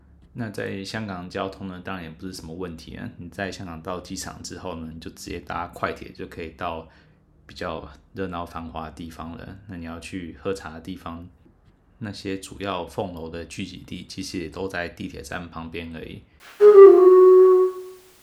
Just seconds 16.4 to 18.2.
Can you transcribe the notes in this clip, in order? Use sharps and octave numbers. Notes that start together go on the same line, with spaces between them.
G#4
G4
F4
F#4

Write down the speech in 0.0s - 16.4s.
那在香港交通呢，当然也不是什么问题啊。你在香港到机场之后呢，你就直接搭快铁就可以到。比较热闹繁华的地方了，那你要去喝茶的地方，那些主要凤楼的聚集地，其实也都在地铁站旁边而已。